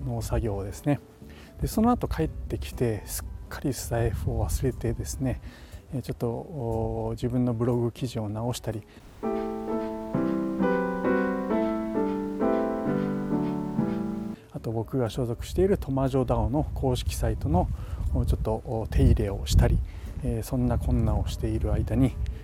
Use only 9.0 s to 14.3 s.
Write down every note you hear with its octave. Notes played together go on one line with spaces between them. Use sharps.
A3 E4 G4
A3 E4 A4
E3 G3 C4
F#3 C4 G4 B4
G3 C4 F#4 B4
A3 E4 A4
G3 D4 A4
A3 C4 E4 G4 B4
D3 G3 B3
D3 F#3 A3 D4
A2 E3 G3